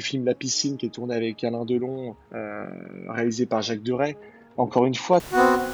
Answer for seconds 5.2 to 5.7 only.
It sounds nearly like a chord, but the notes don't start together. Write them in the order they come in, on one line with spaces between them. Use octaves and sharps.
F#4 B3 C4